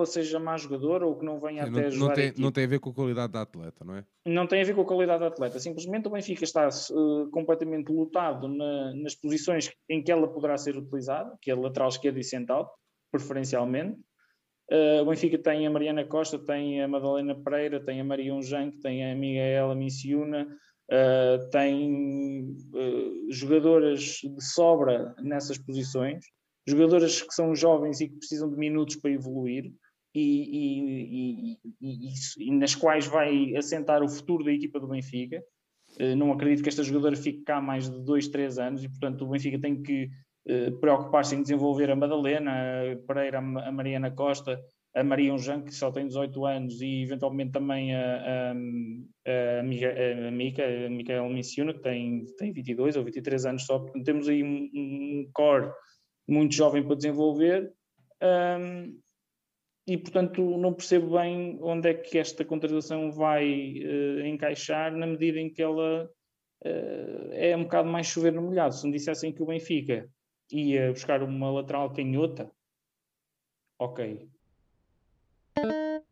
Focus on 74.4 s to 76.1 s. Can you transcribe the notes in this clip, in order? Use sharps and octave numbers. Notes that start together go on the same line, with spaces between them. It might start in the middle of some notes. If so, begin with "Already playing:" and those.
D4
A3
D#4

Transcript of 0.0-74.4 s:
seja má jogadora ou que não venha Sim, até não, não tem, não tem a ver com a qualidade da atleta, não é? Não tem a ver com a qualidade da atleta, simplesmente o Benfica está uh, completamente lotado na, nas posições em que ela poderá ser utilizada, que é lateral esquerda e central, preferencialmente. Uh, o Benfica tem a Mariana Costa, tem a Madalena Pereira, tem a Maria Unjanque, tem a Miguel Minciuna, uh, tem uh, jogadoras de sobra nessas posições, jogadoras que são jovens e que precisam de minutos para evoluir. E, e, e, e, nas quais vai assentar o futuro da equipa do Benfica. Não acredito que esta jogadora fique cá mais de dois, três anos e, portanto, o Benfica tem que eh, preocupar-se em desenvolver a Madalena, a Pereira, a Mariana Costa, a Maria Unjan, que só tem 18 anos, e eventualmente também a, a, a, a Mica, a Micael Missiona, que tem, tem 22 ou 23 anos só. Portanto, temos aí um, um core muito jovem para desenvolver. Um, e portanto não percebo bem onde é que esta contratação vai uh, encaixar na medida em que ela uh, é um bocado mais chover no molhado. Se me dissessem que o Benfica ia buscar uma lateral canhota, ok.